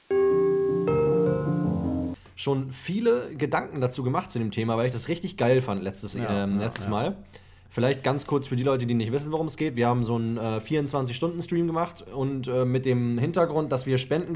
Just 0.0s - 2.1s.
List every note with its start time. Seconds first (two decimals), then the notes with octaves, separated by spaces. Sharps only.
0.11 F2 G4
0.30 D3 F3
0.50 F2
0.68 D3 F3
0.88 D2 A#4
1.06 D3 F3
1.26 D2 C5
1.45 D3 F3
1.64 F1
1.84 F2 D#3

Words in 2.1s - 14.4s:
schon viele Gedanken dazu gemacht zu dem Thema, weil ich das richtig geil fand letztes, ja, äh, letztes ja, Mal. Vielleicht ganz kurz für die Leute, die nicht wissen, worum es geht. Wir haben so einen äh, 24-Stunden-Stream gemacht und äh, mit dem Hintergrund, dass wir Spenden